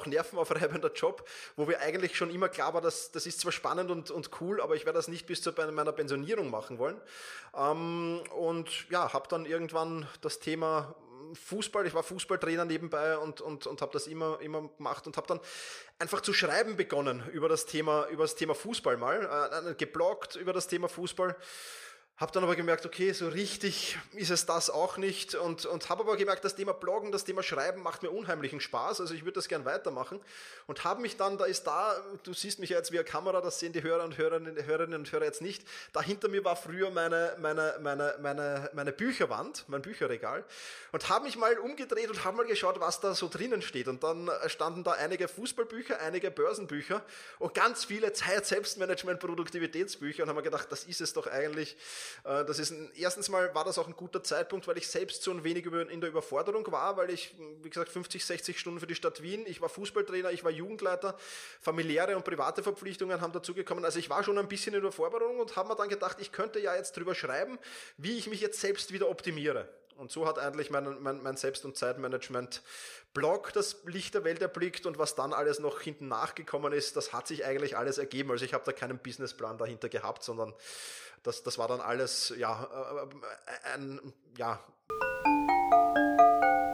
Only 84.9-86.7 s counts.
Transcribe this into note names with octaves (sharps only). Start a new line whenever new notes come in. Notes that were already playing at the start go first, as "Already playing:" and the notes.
Already playing: A4
C5 B5
D4 A5
F4 G5
A4 F5
D4 D5
A4 F5
C5 G5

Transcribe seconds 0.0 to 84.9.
auch nervenaufreibender Job, wo wir eigentlich schon immer klar war, dass das ist zwar spannend und, und cool, aber ich werde das nicht bis zu meiner Pensionierung machen wollen. Ähm, und ja, habe dann irgendwann das Thema Fußball, ich war Fußballtrainer nebenbei und, und, und habe das immer, immer gemacht und habe dann einfach zu schreiben begonnen über das Thema, über das Thema Fußball mal, äh, gebloggt über das Thema Fußball hab dann aber gemerkt, okay, so richtig ist es das auch nicht. Und, und habe aber gemerkt, das Thema Bloggen, das Thema Schreiben macht mir unheimlichen Spaß, also ich würde das gern weitermachen. Und habe mich dann, da ist da, du siehst mich ja jetzt via Kamera, das sehen die Hörer und Hörerinnen, Hörerinnen und Hörer jetzt nicht, da hinter mir war früher meine, meine, meine, meine, meine Bücherwand, mein Bücherregal. Und habe mich mal umgedreht und habe mal geschaut, was da so drinnen steht. Und dann standen da einige Fußballbücher, einige Börsenbücher und ganz viele Zeit, Selbstmanagement, Produktivitätsbücher. Und haben mir gedacht, das ist es doch eigentlich, das ist erstens mal war das auch ein guter Zeitpunkt, weil ich selbst so ein wenig in der Überforderung war, weil ich, wie gesagt, 50, 60 Stunden für die Stadt Wien, ich war Fußballtrainer, ich war Jugendleiter, familiäre und private Verpflichtungen haben dazugekommen. Also ich war schon ein bisschen in der Vorbereitung und habe mir dann gedacht, ich könnte ja jetzt drüber schreiben, wie ich mich jetzt selbst wieder optimiere. Und so hat eigentlich mein, mein, mein Selbst- und Zeitmanagement-Blog das Licht der Welt erblickt und was dann alles noch hinten nachgekommen ist, das hat sich eigentlich alles ergeben. Also ich habe da keinen Businessplan dahinter gehabt, sondern das, das war dann alles, ja, äh, ein, ja,